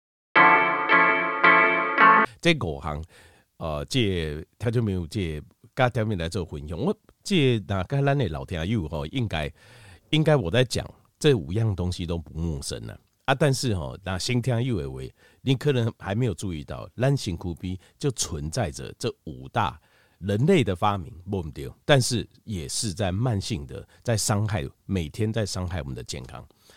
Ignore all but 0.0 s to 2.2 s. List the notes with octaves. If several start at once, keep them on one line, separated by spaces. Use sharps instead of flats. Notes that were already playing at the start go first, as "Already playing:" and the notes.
D3 F3 C#4 E4 A4
F3 C#4 E4 A4
F3 C#4 E4 A4
F3 A3 C#4